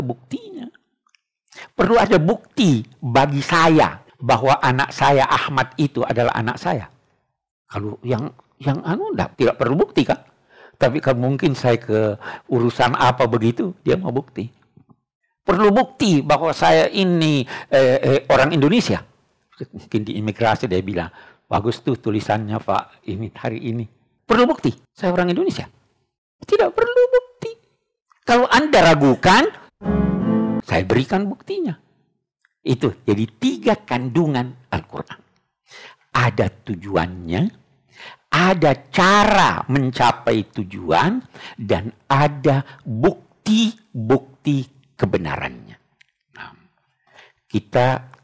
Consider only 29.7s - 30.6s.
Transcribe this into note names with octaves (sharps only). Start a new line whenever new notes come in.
C#2 C#3 E3 F#3 G#3
A#2 E3 F3 A3 C4